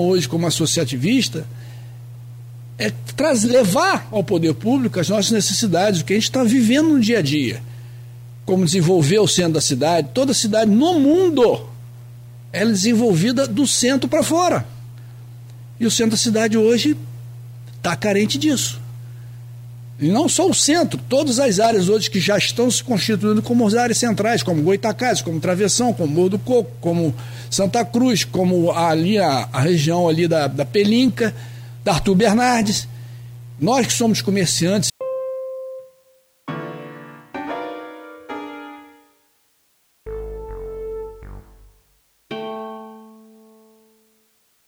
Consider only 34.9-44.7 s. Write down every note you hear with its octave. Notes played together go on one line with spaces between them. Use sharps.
C5
A#2 D3 E3 C#6
C#4 D4 F#4 G5 A5
D#4 A#4 B4 C#5 D5 F5
D4 G#4 A#4
G#1 A4
F#1
G1
A3 G5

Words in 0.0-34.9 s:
hoje como associativista é trazer, levar ao poder público as nossas necessidades, o que a gente está vivendo no dia a dia. Como desenvolver o centro da cidade, toda cidade no mundo é desenvolvida do centro para fora. E o centro da cidade hoje está carente disso. E não só o centro, todas as áreas hoje que já estão se constituindo como as áreas centrais, como Goitacás, como Travessão, como Morro do Coco, como Santa Cruz, como ali a, a região ali da, da Pelinca da Arthur Bernardes. Nós que somos comerciantes